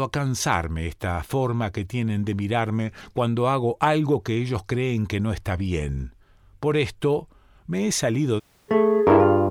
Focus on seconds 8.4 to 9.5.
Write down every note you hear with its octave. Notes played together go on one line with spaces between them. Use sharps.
A3 G#4
G2 E4 A#4
F4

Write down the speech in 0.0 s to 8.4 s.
a cansarme esta forma que tienen de mirarme cuando hago algo que ellos creen que no está bien. Por esto me he salido